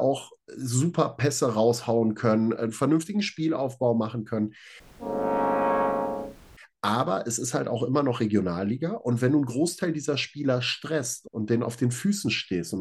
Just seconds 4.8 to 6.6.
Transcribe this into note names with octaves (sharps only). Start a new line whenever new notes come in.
G1 G#2 A3 A#3 C#4